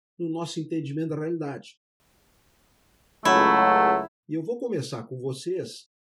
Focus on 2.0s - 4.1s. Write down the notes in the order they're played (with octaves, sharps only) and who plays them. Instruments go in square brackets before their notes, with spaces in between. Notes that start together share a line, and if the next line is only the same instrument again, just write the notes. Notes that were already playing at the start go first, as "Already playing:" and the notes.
[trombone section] C#2 F#3 [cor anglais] A3 [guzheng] E4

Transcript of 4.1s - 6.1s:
E eu vou começar com vocês